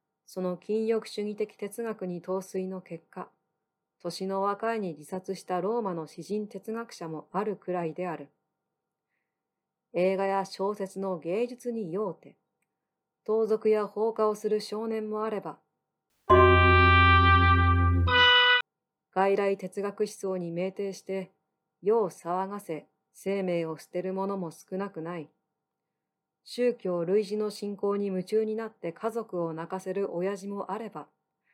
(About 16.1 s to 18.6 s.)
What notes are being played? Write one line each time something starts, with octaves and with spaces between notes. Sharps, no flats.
F2 F#4 G4 D#5 C6
B4 D#6